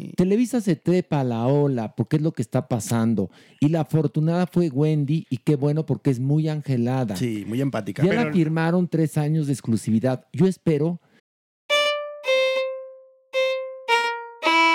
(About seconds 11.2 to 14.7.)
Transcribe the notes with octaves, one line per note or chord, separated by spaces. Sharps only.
D5
C5
C5
A#4
E4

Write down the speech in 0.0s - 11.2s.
Televisa se trepa a la ola porque es lo que está pasando. Y la afortunada fue Wendy y qué bueno porque es muy angelada. Sí, muy empática. Ya Pero- la firmaron tres años de exclusividad. Yo espero